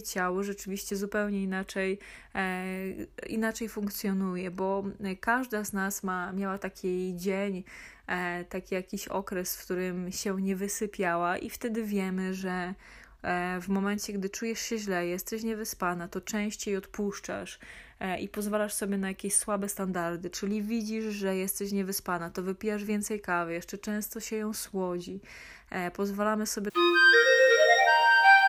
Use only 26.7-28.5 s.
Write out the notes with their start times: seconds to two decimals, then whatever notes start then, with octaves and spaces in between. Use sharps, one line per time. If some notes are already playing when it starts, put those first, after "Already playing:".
26.75 F4 D#6
26.94 G6
27.12 A#4 A#6
27.25 C5
27.37 C5
27.49 A#4
27.58 D#5
27.68 F5
27.77 G5
27.86 A#5 G6
28.23 G5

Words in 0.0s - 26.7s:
ciało rzeczywiście zupełnie inaczej, e, inaczej funkcjonuje, bo każda z nas ma, miała taki dzień, taki jakiś okres, w którym się nie wysypiała, i wtedy wiemy, że w momencie, gdy czujesz się źle, jesteś niewyspana, to częściej odpuszczasz, i pozwalasz sobie na jakieś słabe standardy, czyli widzisz, że jesteś niewyspana, to wypijasz więcej kawy, jeszcze często się ją słodzi. E, pozwalamy sobie